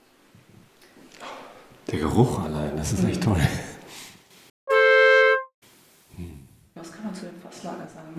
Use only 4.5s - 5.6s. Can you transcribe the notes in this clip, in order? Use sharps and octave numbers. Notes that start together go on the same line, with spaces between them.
A4 C5